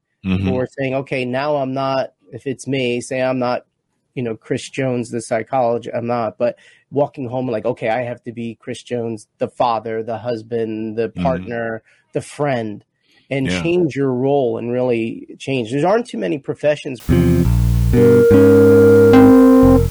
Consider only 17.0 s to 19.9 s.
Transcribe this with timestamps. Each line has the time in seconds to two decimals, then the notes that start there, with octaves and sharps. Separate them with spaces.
17.09 E2 C3 F3
17.45 A#1
17.93 G2 B2 A#4
18.31 G#2 C#4
19.13 C4
19.63 F1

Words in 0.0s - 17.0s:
mm-hmm. for saying, okay, now I'm not. If it's me, say I'm not, you know, Chris Jones, the psychologist. I'm not, but walking home like, okay, I have to be Chris Jones, the father, the husband, the mm-hmm. partner, mm-hmm. the friend and yeah. change your role and really change. There aren't too many professions